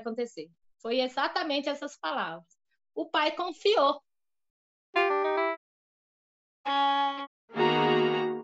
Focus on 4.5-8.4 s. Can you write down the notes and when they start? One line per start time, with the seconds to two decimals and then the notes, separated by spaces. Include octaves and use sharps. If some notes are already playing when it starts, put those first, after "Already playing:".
4.96 F4 G4
5.10 D4
5.24 D#4
5.37 E4
6.66 C#4 G#5
7.56 D#3 A#3 B3 F#4 G#4 A#5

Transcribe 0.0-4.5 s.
acontecer. Foi exatamente essas palavras. O pai confiou.